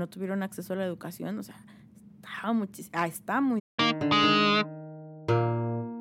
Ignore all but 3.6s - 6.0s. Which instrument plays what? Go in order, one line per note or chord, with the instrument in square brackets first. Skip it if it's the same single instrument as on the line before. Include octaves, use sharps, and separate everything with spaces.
[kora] D#3 [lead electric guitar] A#3
[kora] D3
[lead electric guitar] G#3
[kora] D#3
A#2 A#3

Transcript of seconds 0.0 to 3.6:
no tuvieron acceso a la educación, o sea, está, ah, está muy